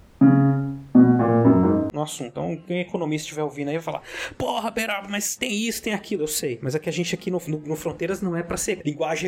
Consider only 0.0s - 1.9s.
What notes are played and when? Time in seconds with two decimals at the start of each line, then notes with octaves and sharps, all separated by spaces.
0.21 C#3
0.95 B2
1.19 A#2
1.44 F#2
1.63 G#2